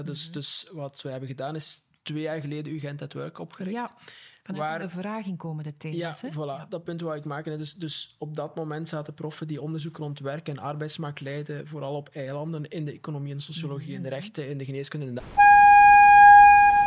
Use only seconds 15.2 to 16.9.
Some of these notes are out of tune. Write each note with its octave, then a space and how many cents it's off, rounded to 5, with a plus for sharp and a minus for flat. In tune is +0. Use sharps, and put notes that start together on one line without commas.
G#5 -25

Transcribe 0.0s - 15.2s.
Dus, dus wat we hebben gedaan is twee jaar geleden UGent at Work opgericht. Ja, vanuit Waar- de bevraging komen de thema's. Ja, hè? voilà, dat punt wou ik maken. Dus, dus op dat moment zaten proffen die onderzoek rond werk en arbeidsmarkt leiden, vooral op eilanden in de economie en sociologie, in de rechten, in de geneeskunde en de